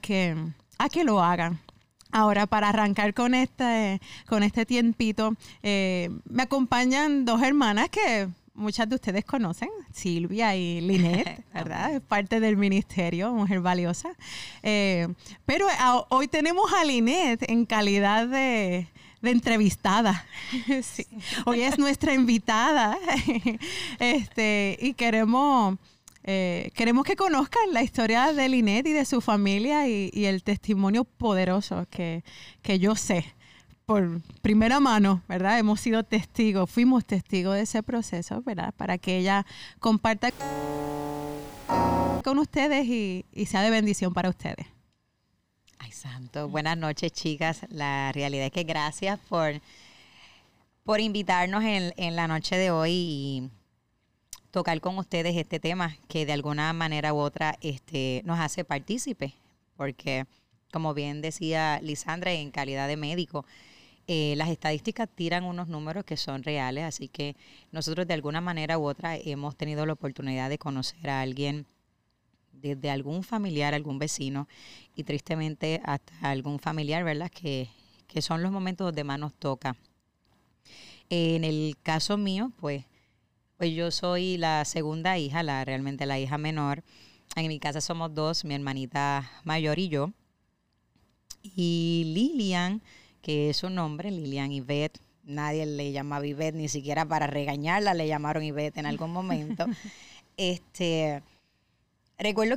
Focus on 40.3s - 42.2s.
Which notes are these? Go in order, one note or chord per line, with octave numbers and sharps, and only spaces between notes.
D3 C#4
A#1 E2 F#3 C#4 A#5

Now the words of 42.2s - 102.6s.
con ustedes y, sea de bendición para ustedes. Ay, santo. Buenas noches, chicas. La realidad es que gracias por, por invitarnos en, en la noche de hoy y tocar con ustedes este tema que de alguna manera u otra este, nos hace partícipe, porque como bien decía Lisandra, en calidad de médico, eh, las estadísticas tiran unos números que son reales, así que nosotros de alguna manera u otra hemos tenido la oportunidad de conocer a alguien desde algún familiar, algún vecino y tristemente hasta algún familiar, ¿verdad? Que, que son los momentos donde más nos toca. En el caso mío, pues, pues yo soy la segunda hija, la realmente la hija menor. En mi casa somos dos, mi hermanita mayor y yo. Y Lilian, que es su nombre, Lilian Yvette, nadie le llamaba Ivette, ni siquiera para regañarla le llamaron Ivette en algún momento. este, recuerdo